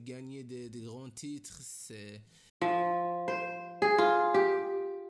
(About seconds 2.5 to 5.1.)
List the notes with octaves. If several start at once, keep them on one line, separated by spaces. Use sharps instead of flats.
F3
C5
G#4
F4
G4